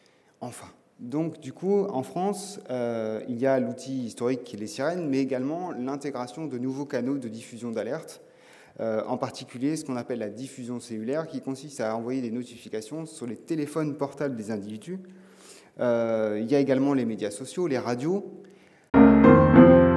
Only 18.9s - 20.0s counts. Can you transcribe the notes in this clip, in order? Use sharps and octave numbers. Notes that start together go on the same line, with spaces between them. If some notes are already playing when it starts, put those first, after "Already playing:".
C#2 C#3 A3 C#4 A#4
F2 D#3 A#3 C5
F2 C3 F3 C4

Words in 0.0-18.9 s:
Enfin, donc, du coup, en France, euh, il y a l'outil historique qui est les sirènes, mais également l'intégration de nouveaux canaux de diffusion d'alerte, euh, en particulier ce qu'on appelle la diffusion cellulaire, qui consiste à envoyer des notifications sur les téléphones portables des individus. Euh, il y a également les médias sociaux, les radios.